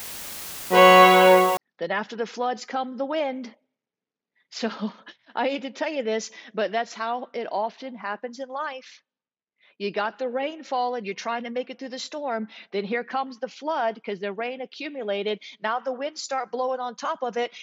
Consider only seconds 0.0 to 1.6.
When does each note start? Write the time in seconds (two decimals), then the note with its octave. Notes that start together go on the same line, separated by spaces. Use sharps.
0.72 F#3 B4 C#5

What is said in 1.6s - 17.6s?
Then after the floods come the wind. So I hate to tell you this, but that's how it often happens in life. You got the rainfall and you're trying to make it through the storm. Then here comes the flood because the rain accumulated. Now the winds start blowing on top of it.